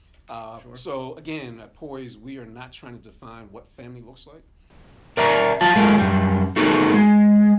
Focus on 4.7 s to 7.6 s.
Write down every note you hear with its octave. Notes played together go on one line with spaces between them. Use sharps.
A#4 D5 E5 A#5
F#3 F4 A5
F#3 G#3 A3 F4 A#4
F#2 G3
A3 B3 D#4 F#4 G#4 A#4
G#3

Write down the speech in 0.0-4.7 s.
Uh, Sure. So again, at Poise, we are not trying to define what family looks like,